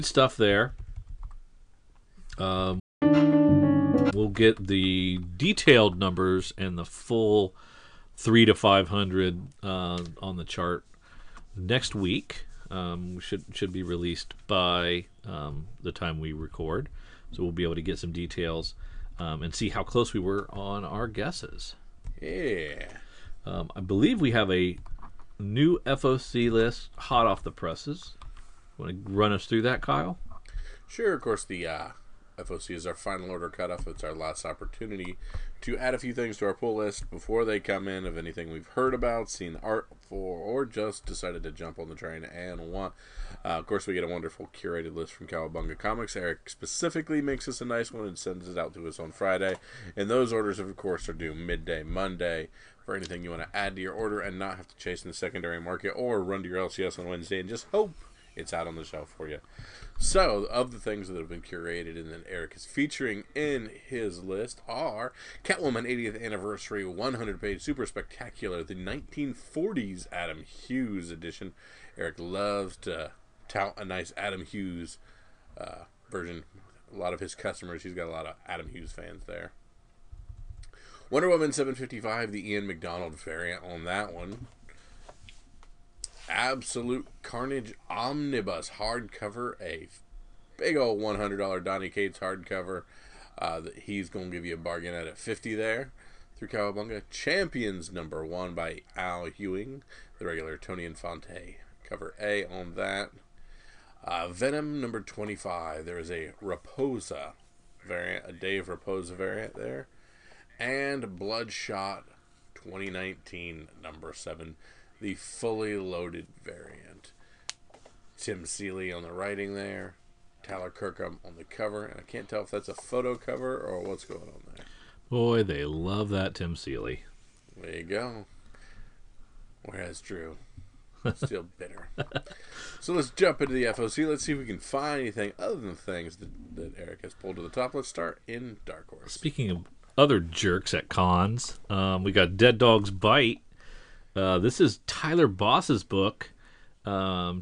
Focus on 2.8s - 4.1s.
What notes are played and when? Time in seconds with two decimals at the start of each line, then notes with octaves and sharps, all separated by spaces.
3.02 D#3 D4
3.32 D4
3.48 G1
3.63 C#4
3.93 B3 C#4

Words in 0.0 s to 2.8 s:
stuff there. Um,